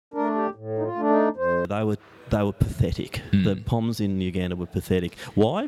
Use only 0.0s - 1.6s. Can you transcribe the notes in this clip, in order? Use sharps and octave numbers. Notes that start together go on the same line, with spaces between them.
A3 D4 A#4
G4
A2
D#4
F4
A3 D4
D#4
F2 C5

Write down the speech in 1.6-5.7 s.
They were they were pathetic. Mm. The Poms in Uganda were pathetic. Why?